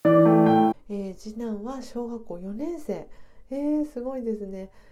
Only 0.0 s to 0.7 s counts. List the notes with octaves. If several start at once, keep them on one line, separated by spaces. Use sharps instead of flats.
E3 D5
A3 G5
A2 G5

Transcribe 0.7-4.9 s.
え次男は小学校4年生。えー、すごいですね、